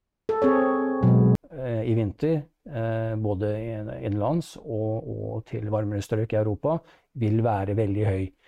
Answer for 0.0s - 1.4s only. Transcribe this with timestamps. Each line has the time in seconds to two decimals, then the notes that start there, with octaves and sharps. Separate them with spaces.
0.29 A4
0.42 C4 G#4 C#5
1.03 B2 F#3 G#3